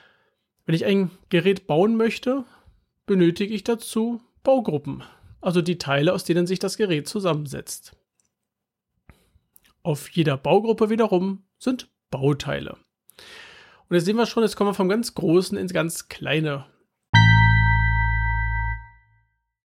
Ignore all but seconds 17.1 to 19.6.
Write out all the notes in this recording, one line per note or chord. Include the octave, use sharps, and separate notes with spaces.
A1 A#5 G6 B6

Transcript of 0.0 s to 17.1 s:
Wenn ich ein Gerät bauen möchte, benötige ich dazu Baugruppen, also die Teile, aus denen sich das Gerät zusammensetzt. Auf jeder Baugruppe wiederum sind Bauteile. Und jetzt sehen wir schon, jetzt kommen wir vom ganz Großen ins ganz Kleine.